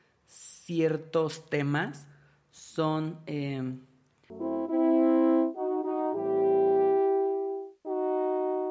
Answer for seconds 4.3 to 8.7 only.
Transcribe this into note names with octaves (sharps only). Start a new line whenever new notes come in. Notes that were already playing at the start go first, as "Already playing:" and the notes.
Already playing: F#2 F#3 A3
C4 E4
C4 E4
D#4 F#4
D#4 F#4
A2 E3 G3 C4 E4 G4
D#4 F#4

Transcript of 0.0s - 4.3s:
ciertos temas son eh,